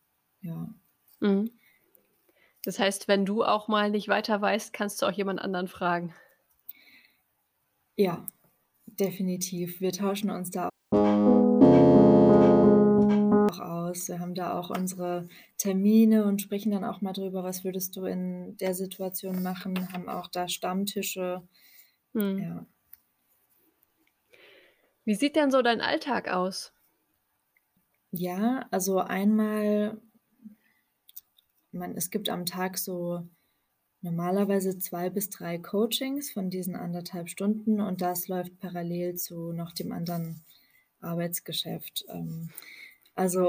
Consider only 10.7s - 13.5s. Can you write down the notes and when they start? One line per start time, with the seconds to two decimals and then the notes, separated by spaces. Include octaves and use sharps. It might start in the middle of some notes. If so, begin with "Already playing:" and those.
10.92 G#2 G#3
11.26 B3
11.61 F2 C#3
11.95 G#3
12.29 G#3
12.64 G#3
12.98 G#3
13.32 G#3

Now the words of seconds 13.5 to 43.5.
auch aus. Wir haben da auch unsere Termine und sprechen dann auch mal drüber, was würdest du in der Situation machen, haben auch da Stammtische. Hm. Ja. Wie sieht denn so dein Alltag aus? Ja, also einmal, man, es gibt am Tag so normalerweise zwei bis drei Coachings von diesen anderthalb Stunden und das läuft parallel zu noch dem anderen Arbeitsgeschäft. Ähm, also